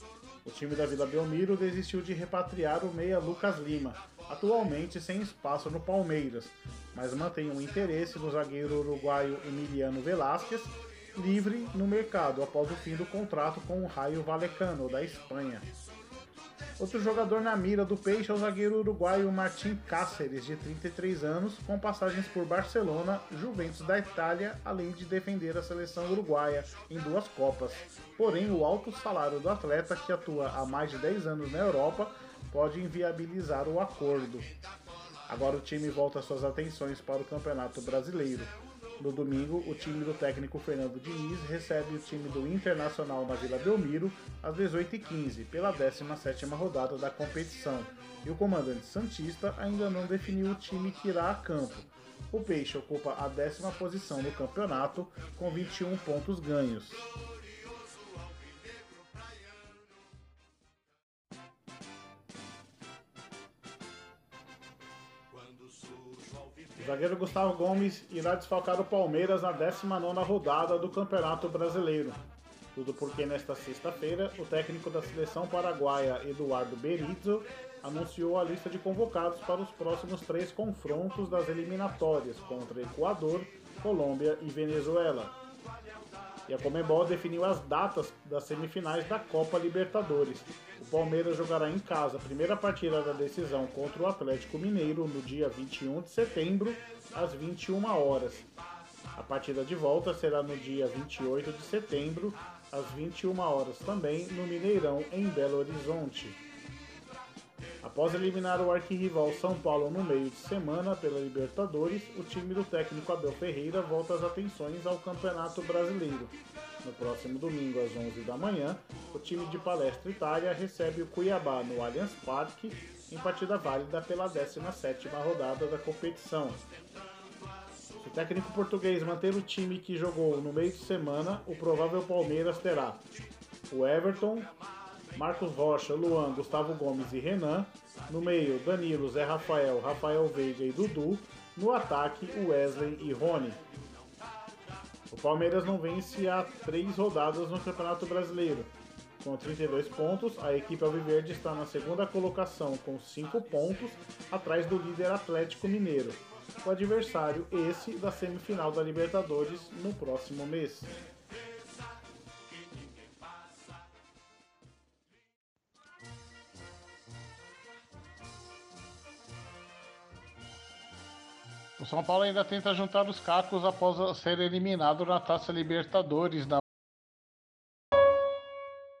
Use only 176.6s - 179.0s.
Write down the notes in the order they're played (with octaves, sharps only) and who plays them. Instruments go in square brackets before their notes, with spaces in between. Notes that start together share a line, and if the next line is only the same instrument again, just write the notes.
[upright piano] C#5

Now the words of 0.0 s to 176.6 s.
O time da Vila Belmiro desistiu de repatriar o meia Lucas Lima, atualmente sem espaço no Palmeiras, mas mantém um interesse no zagueiro uruguaio Emiliano Velásquez, livre no mercado após o fim do contrato com o Raio Valecano, da Espanha. Outro jogador na mira do Peixe é o zagueiro uruguaio Martim Cáceres, de 33 anos, com passagens por Barcelona, Juventus da Itália, além de defender a seleção uruguaia em duas Copas. Porém, o alto salário do atleta, que atua há mais de 10 anos na Europa, pode inviabilizar o acordo. Agora o time volta suas atenções para o Campeonato Brasileiro. No domingo, o time do técnico Fernando Diniz recebe o time do Internacional na Vila Belmiro às 18h15, pela 17ª rodada da competição. E o comandante Santista ainda não definiu o time que irá a campo. O Peixe ocupa a décima posição no campeonato, com 21 pontos ganhos. O zagueiro Gustavo Gomes irá desfalcar o Palmeiras na 19 rodada do Campeonato Brasileiro. Tudo porque nesta sexta-feira, o técnico da seleção paraguaia, Eduardo Berizzo, anunciou a lista de convocados para os próximos três confrontos das eliminatórias contra Equador, Colômbia e Venezuela. E a Comebol definiu as datas das semifinais da Copa Libertadores. O Palmeiras jogará em casa a primeira partida da decisão contra o Atlético Mineiro no dia 21 de setembro, às 21 horas. A partida de volta será no dia 28 de setembro, às 21 horas também, no Mineirão, em Belo Horizonte. Após eliminar o arquirrival São Paulo no meio de semana pela Libertadores, o time do técnico Abel Ferreira volta as atenções ao Campeonato Brasileiro. No próximo domingo, às 11 da manhã, o time de Palestra Itália recebe o Cuiabá no Allianz Parque, em partida válida pela 17ª rodada da competição. Se o técnico português manter o time que jogou no meio de semana, o provável Palmeiras terá o Everton, Marcos Rocha, Luan, Gustavo Gomes e Renan. No meio, Danilo, Zé Rafael, Rafael Veiga e Dudu. No ataque, Wesley e Rony. O Palmeiras não vence há três rodadas no Campeonato Brasileiro. Com 32 pontos, a equipe alviverde está na segunda colocação com 5 pontos, atrás do líder Atlético Mineiro. O adversário esse da semifinal da Libertadores no próximo mês. O São Paulo ainda tenta juntar os cacos após ser eliminado na Taça Libertadores na